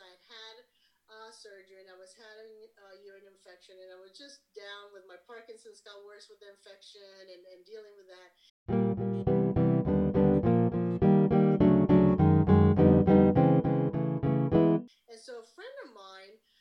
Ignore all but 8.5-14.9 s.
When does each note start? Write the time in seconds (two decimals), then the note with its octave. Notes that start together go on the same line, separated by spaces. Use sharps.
8.68 A#2 G3 A#3
8.97 A#2 G3 A#3
9.27 C3 E3 G3 B3
9.56 C3 E3 G3 B3
9.85 D#2 D3 G3 B3 D4
10.14 D#2 D3 G3 B3 D4
10.43 A#2 F3 A#3
10.72 A#2 F3 A#3
11.02 D#3 G3 A#3
11.31 D#3 G3 A#3
11.60 D2 C#3 F#3 A3 D4
11.89 D2 C#3 F#3 A3 D4
12.18 F#2 D#3 G#3
12.47 F#2 D#3 G#3
12.76 F2 D3 G3 B3 D#4
13.06 F2 D3 G3 B3 D#4
13.35 C#3 E3 G#3 C4
13.64 C#3 E3 G#3 C4
13.93 C#3 E3 A3
14.23 C#3 E3 A3
14.52 E3 G#3 B3 E4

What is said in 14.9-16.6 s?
And so a friend of mine,